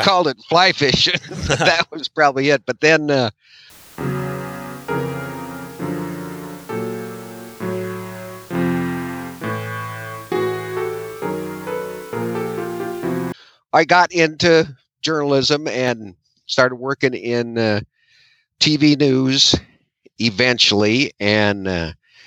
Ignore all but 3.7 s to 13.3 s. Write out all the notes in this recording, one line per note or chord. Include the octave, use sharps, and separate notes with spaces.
E2 C#3 F#3
F2 C#3 E3 G#4 A#4
F#2 D3 F3
A#2 F#3 G4 A4
A2 F#3
F2 C3 F3
A2 E3
A2 E3 F#4 G#4
G4 A4
F#2 D#3 F#3 G#4 A#4
A4 B4
A#2 F3 G#4 A#4
G4 A4
F4 G4
F4 G4
E2 C3 F3 E4 F#4